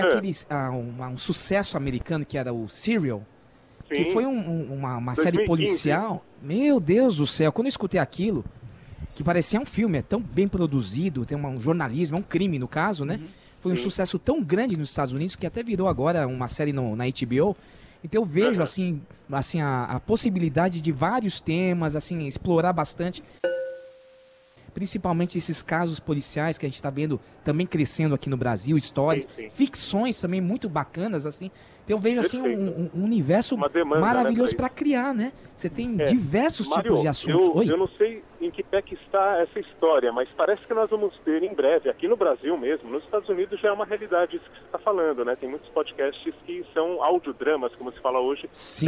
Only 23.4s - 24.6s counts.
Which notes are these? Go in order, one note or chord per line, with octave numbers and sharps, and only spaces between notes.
C5